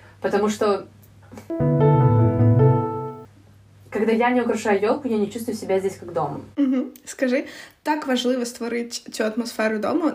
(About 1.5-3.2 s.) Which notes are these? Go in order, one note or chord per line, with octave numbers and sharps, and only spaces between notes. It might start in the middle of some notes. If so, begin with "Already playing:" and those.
Already playing: E4
D3 B3
D3 A4
C3
B2 B3
A2
E4
G#2
A2 B3
C3 A4